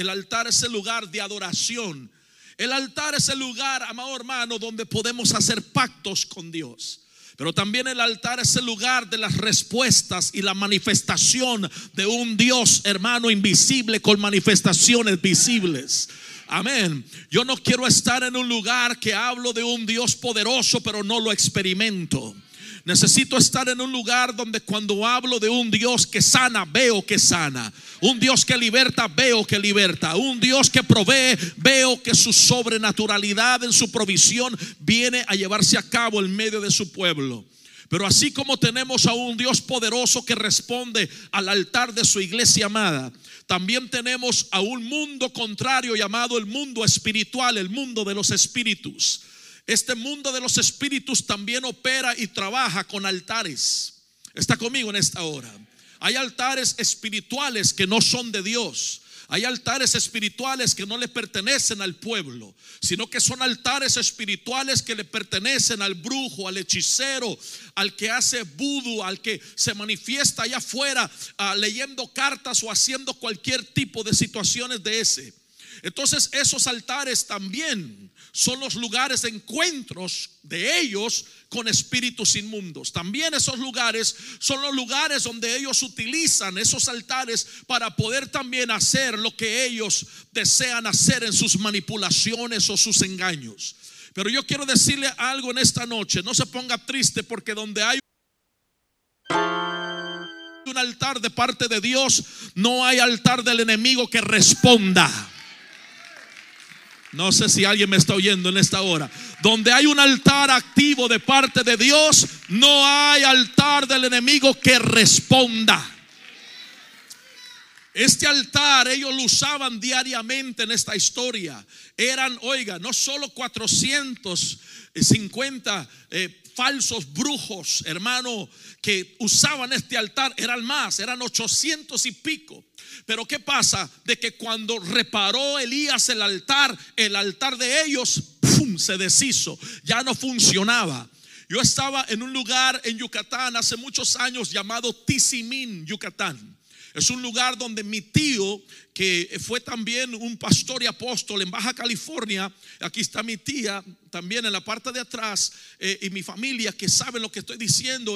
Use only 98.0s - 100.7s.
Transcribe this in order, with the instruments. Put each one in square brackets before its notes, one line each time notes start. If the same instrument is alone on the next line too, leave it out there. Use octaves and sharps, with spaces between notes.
[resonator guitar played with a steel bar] F3 [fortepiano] E4 G#4 [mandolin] C5 C#5 A5 [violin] G6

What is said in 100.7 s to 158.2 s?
un altar de parte de Dios, no hay altar del enemigo que responda. No sé si alguien me está oyendo en esta hora. Donde hay un altar activo de parte de Dios, no hay altar del enemigo que responda. Este altar ellos lo usaban diariamente en esta historia. Eran, oiga, no solo 450 eh, falsos brujos, hermano, que usaban este altar, eran más, eran 800 y pico. Pero ¿qué pasa? De que cuando reparó Elías el altar, el altar de ellos, se deshizo, ya no funcionaba. Yo estaba en un lugar en Yucatán hace muchos años llamado Tizimín, Yucatán. Es un lugar donde mi tío, que fue también un pastor y apóstol en Baja California, aquí está mi tía también en la parte de atrás, eh, y mi familia que saben lo que estoy diciendo,